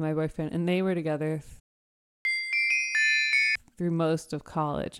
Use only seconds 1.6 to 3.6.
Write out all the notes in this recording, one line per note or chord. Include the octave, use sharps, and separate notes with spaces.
C7
D7
D#7
A6
C#7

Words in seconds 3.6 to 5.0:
through most of college,